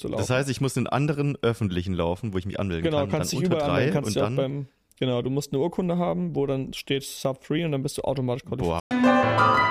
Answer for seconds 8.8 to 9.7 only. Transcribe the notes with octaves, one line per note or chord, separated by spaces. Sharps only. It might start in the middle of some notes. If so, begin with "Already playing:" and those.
B3
C5 D5 G5
A2
B5 D6 D#6 F6
B5 B6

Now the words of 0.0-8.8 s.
du laufen. Das heißt, ich muss in anderen öffentlichen laufen, wo ich mich anmelden genau, kann. kannst dann dich unter überall drei anmelden, kannst und dann. beim, genau, du musst eine Urkunde haben, wo dann steht Sub 3 und dann bist du automatisch boah, qualifiziert.